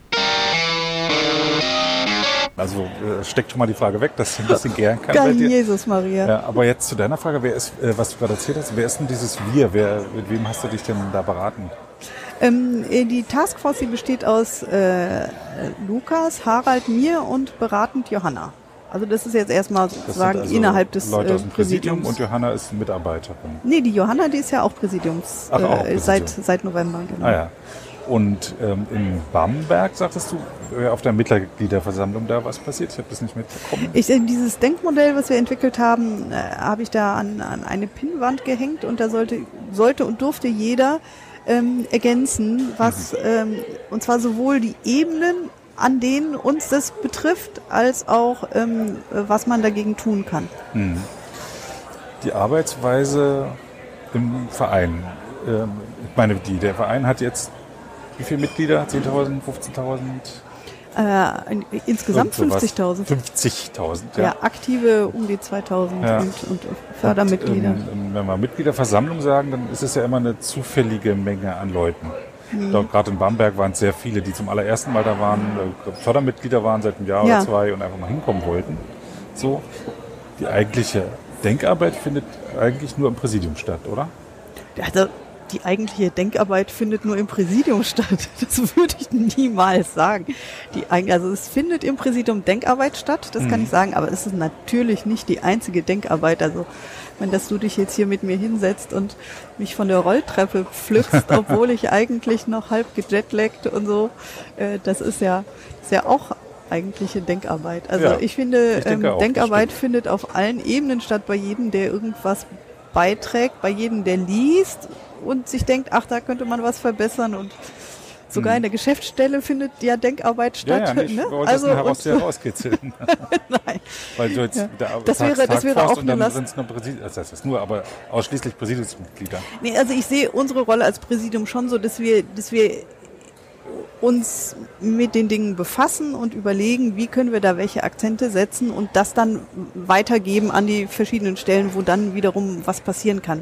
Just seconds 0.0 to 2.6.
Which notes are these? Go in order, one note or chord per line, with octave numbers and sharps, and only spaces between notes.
G3 A#4
E3
D3 D#3
C4 D#5
G#2
C#4 D4